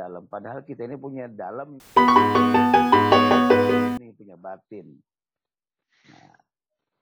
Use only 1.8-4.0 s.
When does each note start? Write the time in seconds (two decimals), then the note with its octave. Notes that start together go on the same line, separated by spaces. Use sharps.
1.96 B3 B5
2.08 C#6
2.16 G#2 B5
2.35 B3 C#6
2.54 B3 A5
2.74 B3 G#5
2.92 G#2 B5
3.12 B3 C#5
3.31 B3 C#5
3.50 G#2 B4
3.69 B3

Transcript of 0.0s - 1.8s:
dalam. Padahal kita ini punya dalam